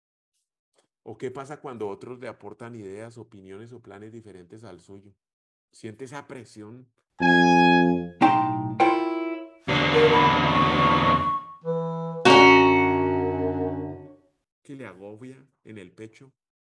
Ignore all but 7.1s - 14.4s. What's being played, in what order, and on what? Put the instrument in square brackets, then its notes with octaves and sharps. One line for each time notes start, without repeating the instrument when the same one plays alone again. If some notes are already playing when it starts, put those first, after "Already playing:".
[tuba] F2 [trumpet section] G#5
[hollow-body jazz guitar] B1 A2 D#4 G5 A5 C6
E4 F4 A#4 C#5 G5
[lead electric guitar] E2 D3
[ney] A#4
B5
C#6
[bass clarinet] E3
[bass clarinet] F#2 [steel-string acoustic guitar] D3 D#5 A#5 [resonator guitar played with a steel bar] C#4 F#4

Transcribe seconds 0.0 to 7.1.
¿O qué pasa cuando otros le aportan ideas, opiniones o planes diferentes al suyo? ¿Siente esa presión